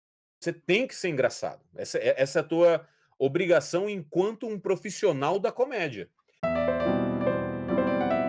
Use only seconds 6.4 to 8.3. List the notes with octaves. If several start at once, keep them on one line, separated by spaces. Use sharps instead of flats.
E2 E5
D5
C5
D5
B2 G3 C4 E4
D5
E2 C5
B2 G3 C4 E4 D5
C5
D5
F#5
E5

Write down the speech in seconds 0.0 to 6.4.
Você tem que ser engraçado. Essa, é, essa é a tua obrigação enquanto um profissional da comédia.